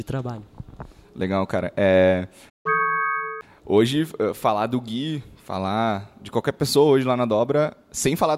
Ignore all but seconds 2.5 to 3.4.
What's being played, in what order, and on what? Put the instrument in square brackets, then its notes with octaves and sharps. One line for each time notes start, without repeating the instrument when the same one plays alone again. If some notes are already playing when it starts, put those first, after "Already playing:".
[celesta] A4 C#6 D#6 G6 G#6 C#7